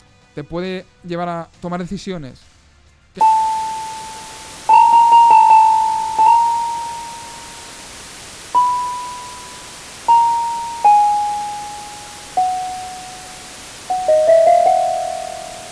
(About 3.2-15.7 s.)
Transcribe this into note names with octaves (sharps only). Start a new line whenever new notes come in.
A5
A5
A#5
A#5
A#5
A5
A5
A5
A#5
B5
A#5
G#5
F#5
F#5
D#5
E5
F5
F#5